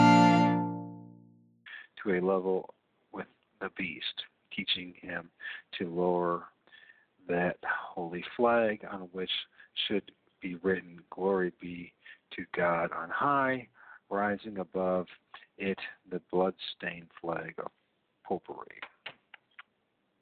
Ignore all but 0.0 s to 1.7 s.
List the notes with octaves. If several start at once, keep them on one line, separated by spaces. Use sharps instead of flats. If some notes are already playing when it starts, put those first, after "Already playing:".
Already playing: A#2 F3 A#3 D4 F5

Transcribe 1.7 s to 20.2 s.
to a level with the beast, teaching him to lower that holy flag on which should be written, Glory be to God on high, rising above it the blood-stained flag of popery.